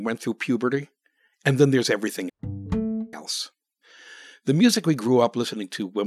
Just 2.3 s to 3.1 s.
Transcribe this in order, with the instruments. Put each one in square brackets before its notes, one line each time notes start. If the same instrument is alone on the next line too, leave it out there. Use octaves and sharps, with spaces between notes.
[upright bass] G2
A3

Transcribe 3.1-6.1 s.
else. The music we grew up listening to when